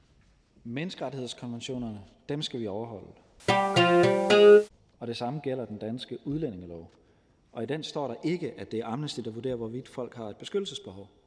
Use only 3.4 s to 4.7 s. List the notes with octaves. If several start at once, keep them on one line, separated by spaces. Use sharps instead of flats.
G3 G4
F3 F4
G3 G4
G#3 G#4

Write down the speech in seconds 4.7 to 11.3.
Og det samme gælder den danske udlændingelov. Og i den står der ikke, at det er Amnesty, der vurderer, hvorvidt folk har et beskyttelsesbehov.